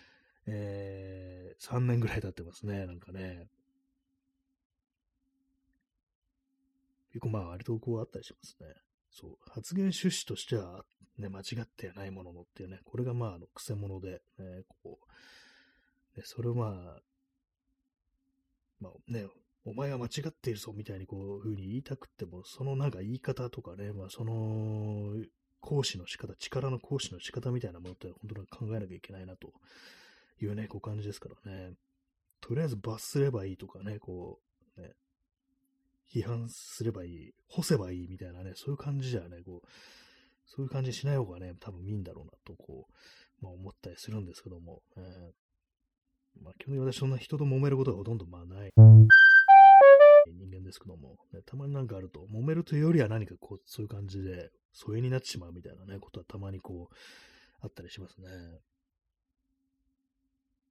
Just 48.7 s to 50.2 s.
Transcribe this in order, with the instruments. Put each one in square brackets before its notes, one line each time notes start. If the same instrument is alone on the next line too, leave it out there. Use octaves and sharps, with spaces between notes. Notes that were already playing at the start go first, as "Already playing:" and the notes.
[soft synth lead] A2
G6
G5
C#5
D5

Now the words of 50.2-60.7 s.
人間ですけども、ね、たまになんかあると、揉めるというよりは何かこう、そういう感じで、疎遠になってしまうみたいなね、ことはたまにこう、あったりしますね。